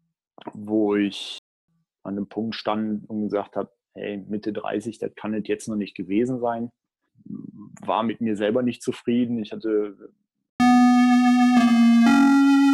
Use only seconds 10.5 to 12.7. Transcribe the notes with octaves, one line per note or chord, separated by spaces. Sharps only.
B3
A#3
C#4